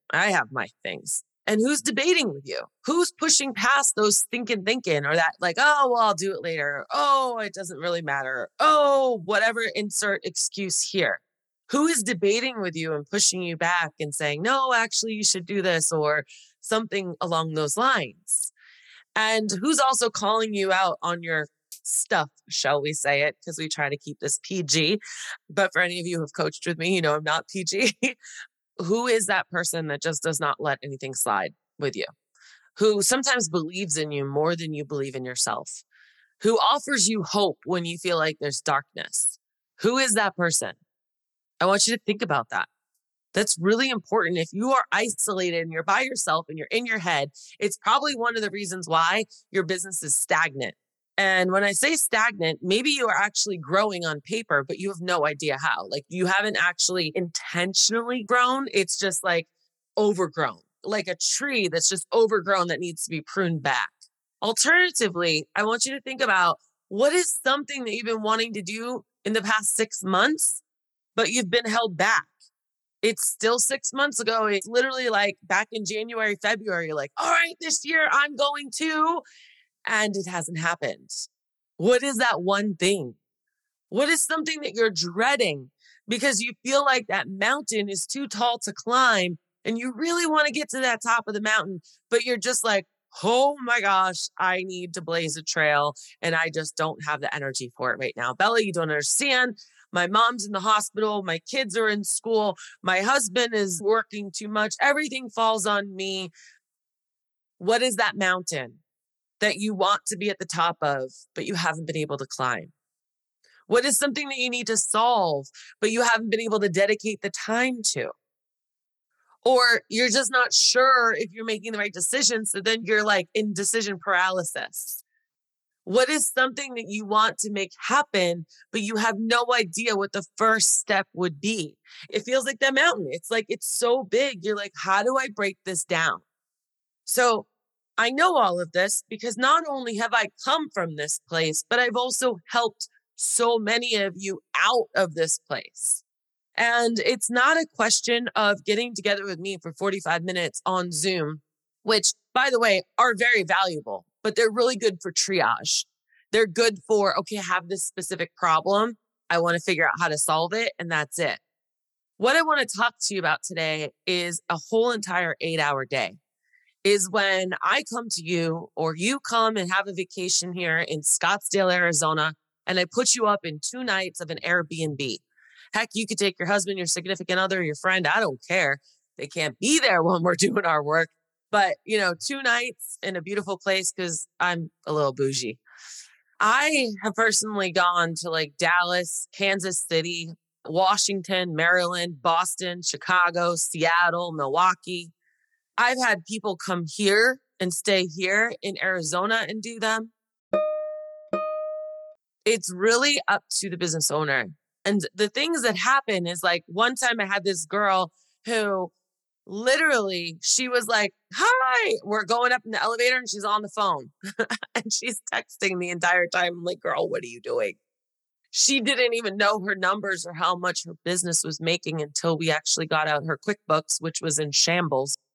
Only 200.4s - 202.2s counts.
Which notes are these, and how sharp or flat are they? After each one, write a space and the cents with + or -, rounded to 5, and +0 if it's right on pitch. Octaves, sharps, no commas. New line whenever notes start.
D#5 -25
D#5 -10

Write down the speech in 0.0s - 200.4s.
I have my things and who's debating with you? Who's pushing past those thinking, thinking, or that like, oh, well, I'll do it later. Oh, it doesn't really matter. Oh, whatever, insert excuse here. Who is debating with you and pushing you back and saying, no, actually, you should do this or something along those lines? And who's also calling you out on your stuff, shall we say it, because we try to keep this PG. But for any of you who have coached with me, you know I'm not PG. who is that person that just does not let anything slide with you? Who sometimes believes in you more than you believe in yourself? Who offers you hope when you feel like there's darkness? Who is that person? I want you to think about that. That's really important. If you are isolated and you're by yourself and you're in your head, it's probably one of the reasons why your business is stagnant and when I say stagnant, maybe you are actually growing on paper, but you have no idea how. Like you haven't actually intentionally grown. It's just like overgrown, like a tree that's just overgrown that needs to be pruned back. Alternatively, I want you to think about what is something that you've been wanting to do in the past six months, but you've been held back. It's still six months ago. It's literally like back in January, February, like, all right, this year I'm going to and it hasn't happened? What is that one thing? What is something that you're dreading because you feel like that mountain is too tall to climb and you really want to get to that top of the mountain, but you're just like, oh my gosh, I need to blaze a trail and I just don't have the energy for it right now. Bella, you don't understand. My mom's in the hospital. My kids are in school. My husband is working too much. Everything falls on me. What is that mountain? That you want to be at the top of, but you haven't been able to climb? What is something that you need to solve, but you haven't been able to dedicate the time to? Or you're just not sure if you're making the right decision. So then you're like in decision paralysis. What is something that you want to make happen, but you have no idea what the first step would be? It feels like that mountain. It's like it's so big. You're like, how do I break this down? So I know all of this because not only have I come from this place, but I've also helped so many of you out of this place. And it's not a question of getting together with me for 45 minutes on Zoom, which, by the way, are very valuable, but they're really good for triage. They're good for, okay, I have this specific problem. I want to figure out how to solve it. And that's it. What I want to talk to you about today is a whole entire eight hour day. Is when I come to you or you come and have a vacation here in Scottsdale, Arizona, and I put you up in two nights of an Airbnb. Heck, you could take your husband, your significant other, your friend. I don't care. They can't be there when we're doing our work. But, you know, two nights in a beautiful place because I'm a little bougie. I have personally gone to like Dallas, Kansas City, Washington, Maryland, Boston, Chicago, Seattle, Milwaukee. I've had people come here and stay here in Arizona and do them.